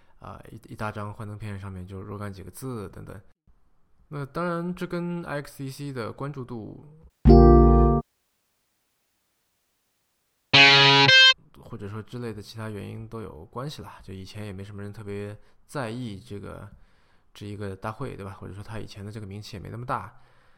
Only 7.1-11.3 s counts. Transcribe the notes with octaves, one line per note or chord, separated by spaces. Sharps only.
A#1 D3 A#3 F4 G4
C#3
C5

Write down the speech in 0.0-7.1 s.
啊一一大张幻灯片上面就若干几个字等等。那当然，这跟 XCC 的关注度